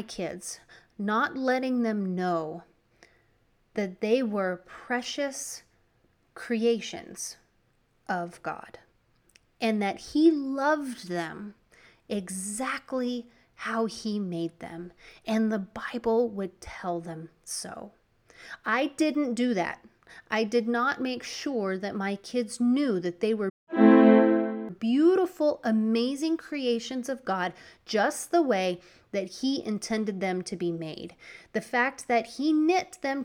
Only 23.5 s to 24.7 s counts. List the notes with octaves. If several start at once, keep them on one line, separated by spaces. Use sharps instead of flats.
A3 C4 E4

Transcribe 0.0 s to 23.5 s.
kids, not letting them know that they were precious creations of God and that he loved them exactly how He made them, and the Bible would tell them so. I didn't do that. I did not make sure that my kids knew that they were